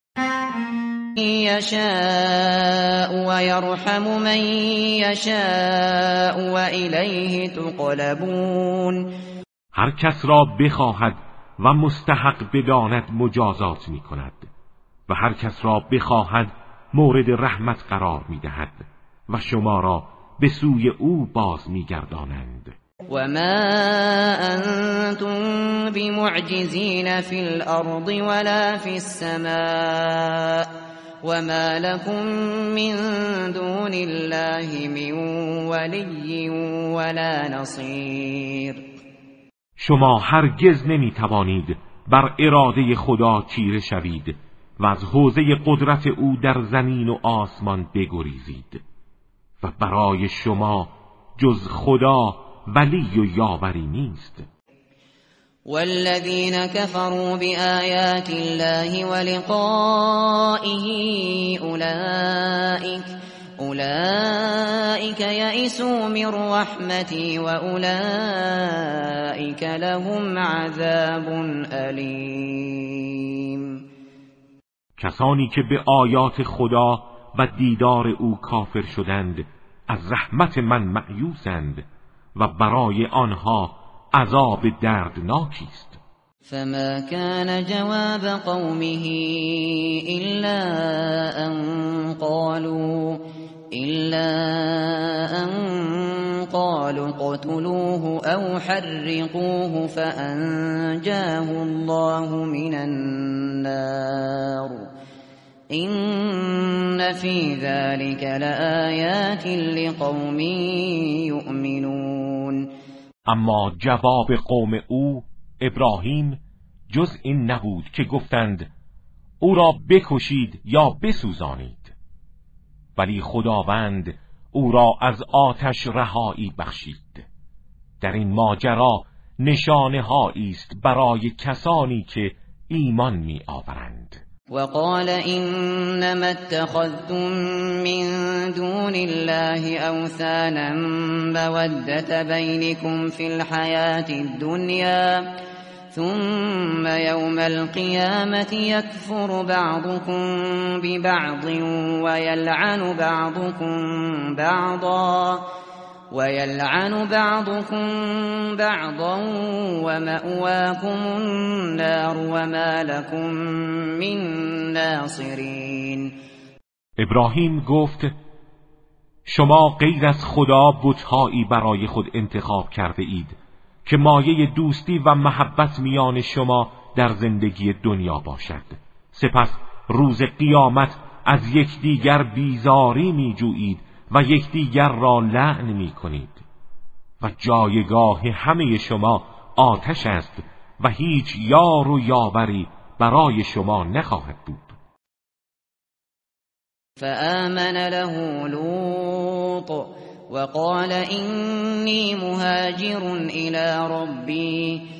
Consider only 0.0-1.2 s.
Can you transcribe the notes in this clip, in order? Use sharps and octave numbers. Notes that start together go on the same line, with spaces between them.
C4
A#3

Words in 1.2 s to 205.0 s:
یشاء و یرحم من یشاء و الیه تقلبون. هر کس را بخواهد و مستحق بداند مجازات می کند و هر کس را بخواهد مورد رحمت قرار می دهد و شما را به سوی او باز می گردانند و ما انتم بمعجزین فی الارض ولا فی السماء وما لكم من دون الله من ولی ولا نصیر شما هرگز نمی توانید بر اراده خدا چیره شوید و از حوزه قدرت او در زمین و آسمان بگریزید. و برای شما جز خدا ولی و یاوری نیست. والذین كفروا بآیات الله ولقائه اولئک اولئک یئسوا من رحمتی و اولئک لهم عذاب علیم کسانی که به آیات خدا و دیدار او کافر شدند از رحمت من معیوسند و برای آنها عذاب دردناکی است. فما كان جواب قومه الا ان قالوا الا ان قالوا قتلوه او حرقوه فانجاه الله من النار. فی ذلك لآیات لقوم یؤمنون اما جواب قوم او ابراهیم جز این نبود که گفتند او را بکشید یا بسوزانید. ولی خداوند او را از آتش رهایی بخشید. در این ماجرا نشانه است برای کسانی که ایمان می آورند وقال إنما اتخذتم من دون الله أوثانا مودة بينكم في الحياة الدنيا ثم يوم القيامة يكفر بعضكم ببعض ويلعن بعضكم بعضا. ويلعن بعضكم بعضا ومأواكم النار وما لكم من ناصرین ابراهیم گفت شما غیر از خدا بتهایی برای خود انتخاب کرده اید که مایه دوستی و محبت میان شما در زندگی دنیا باشد. سپس روز قیامت از یکدیگر بیزاری میجویید و یکدیگر را لعن می کنید و جایگاه همه شما آتش است و هیچ یار و یاوری برای شما نخواهد بود. فآمن له لوط وقال إني مهاجر إلى ربي